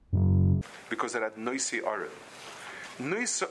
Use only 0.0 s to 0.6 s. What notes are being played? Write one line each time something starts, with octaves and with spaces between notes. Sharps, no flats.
F#2 C#3 F#3